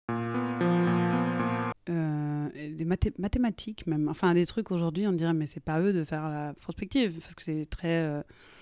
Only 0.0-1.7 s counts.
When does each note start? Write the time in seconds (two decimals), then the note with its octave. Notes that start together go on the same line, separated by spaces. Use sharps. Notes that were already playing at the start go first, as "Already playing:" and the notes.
0.09 A#2
0.34 B3
0.61 F3
0.87 A#2
1.13 B3
1.39 A#2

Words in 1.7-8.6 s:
des mathématiques même, enfin des trucs aujourd'hui on dirait mais c'est pas eux de faire la prospective parce que c'est très